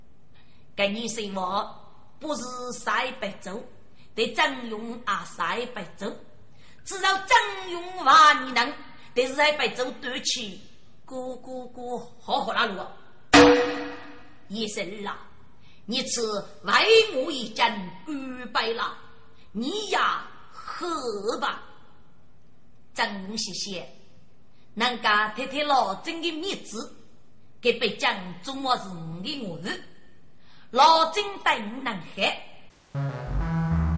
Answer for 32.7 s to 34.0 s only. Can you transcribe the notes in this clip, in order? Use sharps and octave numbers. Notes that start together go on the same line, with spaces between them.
C#3
B2
G1
E3
D#2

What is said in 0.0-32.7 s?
给你说我不是塞白走，对张勇啊塞白走。知道张勇话你能，但是在白州端起，咕咕咕，好好拉路。医生啊，你此为我一阵干杯了，你呀喝吧。张勇谢谢，人家太太老郑的面子，给北疆中国是你的我儿，老郑对你能害，